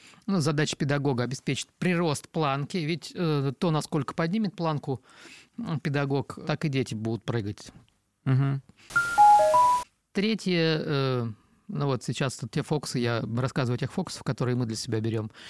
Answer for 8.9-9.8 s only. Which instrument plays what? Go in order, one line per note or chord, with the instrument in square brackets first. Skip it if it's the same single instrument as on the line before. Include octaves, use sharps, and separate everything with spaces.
[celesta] F6
G#5
D#5
B5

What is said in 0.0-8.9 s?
ну, задача педагога обеспечить прирост планки, ведь э, то, насколько поднимет планку педагог, так и дети будут прыгать. Угу.